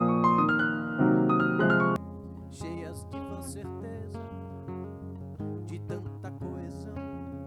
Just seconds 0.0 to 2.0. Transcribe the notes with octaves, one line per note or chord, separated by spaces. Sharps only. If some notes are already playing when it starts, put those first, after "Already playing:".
Already playing: A#2 F3 A#3 D#6
C#6
C6
D#3 A#3 D#6
F6
F#6
C3 D#3 F#3 A#3
D#6
F6
C3 F3 G#3 F#6
F6
C#6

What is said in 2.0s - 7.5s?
cheias de vã certeza, de tanta coesão.